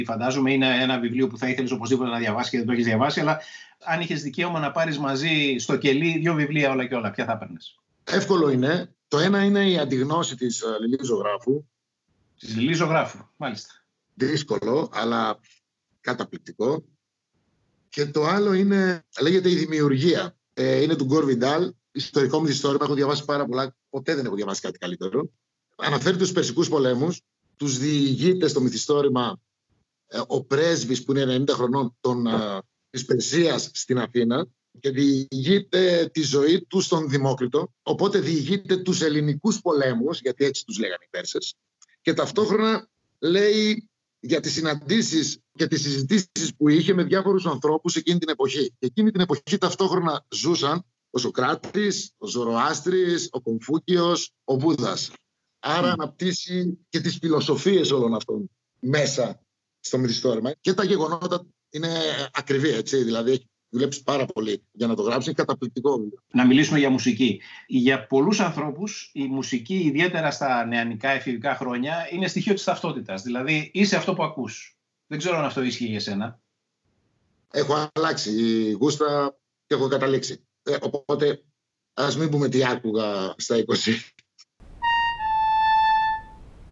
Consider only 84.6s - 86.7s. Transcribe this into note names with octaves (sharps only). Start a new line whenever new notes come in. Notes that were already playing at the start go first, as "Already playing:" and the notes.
A#5
A5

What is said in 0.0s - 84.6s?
Φαντάζομαι είναι ένα βιβλίο που θα ήθελες οπωσδήποτε να διαβάσεις και δεν το έχεις διαβάσει. Αλλά αν είχες δικαίωμα να πάρεις μαζί στο κελί δύο βιβλία όλα και όλα, ποια θα παίρνει. Εύκολο είναι. Το ένα είναι η αντιγνώση της ε, Λιλή Ζωγράφου. Της Λιλή Ζωγράφου, μάλιστα. Δύσκολο, αλλά καταπληκτικό. Και το άλλο είναι, λέγεται η δημιουργία. Ε, είναι του Γκορ Βιντάλ. Ιστορικό μυθιστόρημα, έχω διαβάσει πάρα πολλά. Ποτέ δεν έχω διαβάσει κάτι καλύτερο. Αναφέρει τους Περσικούς πολέμους. Τους διηγείται στο μυθιστόρημα ε, ο πρέσβης που είναι 90 χρονών ε, της Περσίας στην Αθήνα και διηγείται τη ζωή του στον Δημόκριτο. Οπότε διηγείται τους ελληνικούς πολέμους, γιατί έτσι τους λέγανε οι Πέρσες. Και ταυτόχρονα λέει για τις συναντήσεις και τις συζητήσεις που είχε με διάφορους ανθρώπους εκείνη την εποχή. Και εκείνη την εποχή ταυτόχρονα ζούσαν ο Σοκράτης, ο Ζωροάστρης, ο Κομφούκιος, ο Βούδας. Άρα mm. αναπτύσσει και τις φιλοσοφίες όλων αυτών μέσα στο μυθιστόρημα. Και τα γεγονότα είναι ακριβή, έτσι. Δηλαδή έχει δουλέψει πάρα πολύ για να το γράψει. Είναι καταπληκτικό βιβλίο. Να μιλήσουμε για μουσική. Για πολλούς ανθρώπους, η μουσική, ιδιαίτερα στα νεανικά εφηβικά χρόνια, είναι στοιχείο της ταυτότητας. Δηλαδή είσαι αυτό που ακούς. Δεν ξέρω αν αυτό ισχύει για σένα. Έχω αλλάξει η γούστα και έχω καταλήξει. Ε, οπότε ας μην πούμε τι άκουγα στα 20.